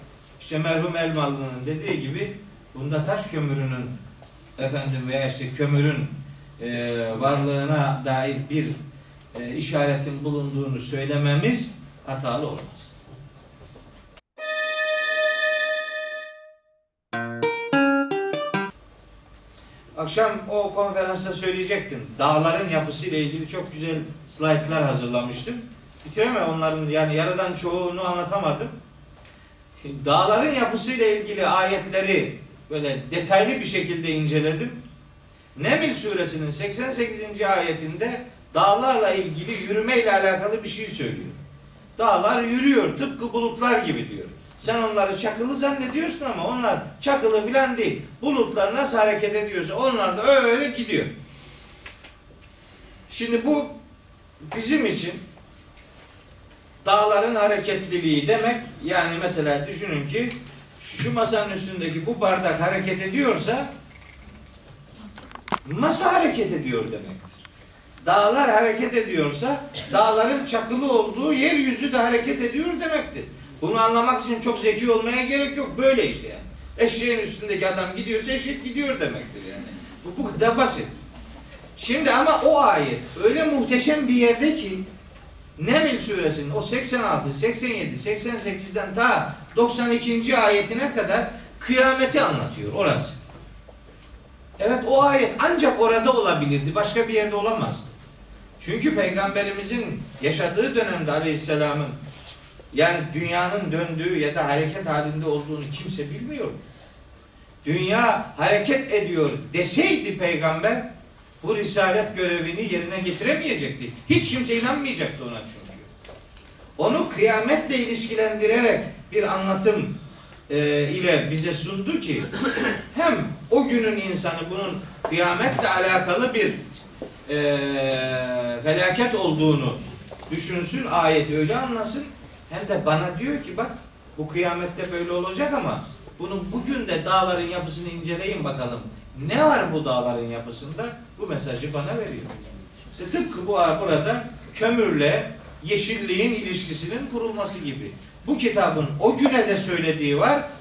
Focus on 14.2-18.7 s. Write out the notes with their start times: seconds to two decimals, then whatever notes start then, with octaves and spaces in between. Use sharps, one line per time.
14.41 D#5 A6
17.13 A#2
17.43 A#4
17.73 C#4
18.11 G4
18.33 D5
18.54 G3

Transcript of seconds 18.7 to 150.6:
Akşam o konferansta söyleyecektim. Dağların yapısıyla ilgili çok güzel slaytlar hazırlamıştım. Bitiremem onların yani yarıdan çoğunu anlatamadım. Dağların yapısıyla ilgili ayetleri böyle detaylı bir şekilde inceledim. Neml suresinin 88. ayetinde dağlarla ilgili yürümeyle alakalı bir şey söylüyor. Dağlar yürüyor tıpkı bulutlar gibi diyor. Sen onları çakılı zannediyorsun ama onlar çakılı filan değil. Bulutlar nasıl hareket ediyorsa onlar da öyle gidiyor. Şimdi bu bizim için dağların hareketliliği demek yani mesela düşünün ki şu masanın üstündeki bu bardak hareket ediyorsa masa hareket ediyor demektir. Dağlar hareket ediyorsa dağların çakılı olduğu yeryüzü de hareket ediyor demektir. Bunu anlamak için çok zeki olmaya gerek yok. Böyle işte yani. Eşeğin üstündeki adam gidiyorsa eşek gidiyor demektir yani. Bu, bu kadar basit. Şimdi ama o ayet öyle muhteşem bir yerde ki Neml suresinin o 86, 87, 88'den ta 92. ayetine kadar kıyameti anlatıyor orası. Evet o ayet ancak orada olabilirdi. Başka bir yerde olamazdı. Çünkü peygamberimizin yaşadığı dönemde aleyhisselamın yani dünyanın döndüğü ya da hareket halinde olduğunu kimse bilmiyor. Dünya hareket ediyor deseydi peygamber bu risalet görevini yerine getiremeyecekti. Hiç kimse inanmayacaktı ona çünkü. Onu kıyametle ilişkilendirerek bir anlatım e, ile bize sundu ki hem o günün insanı bunun kıyametle alakalı bir e, felaket olduğunu düşünsün, ayet öyle anlasın. Hem de bana diyor ki bak bu kıyamette böyle olacak ama bunun bugün de dağların yapısını inceleyin bakalım. Ne var bu dağların yapısında? Bu mesajı bana veriyor. İşte tıpkı bu burada kömürle yeşilliğin ilişkisinin kurulması gibi. Bu kitabın o güne de söylediği var,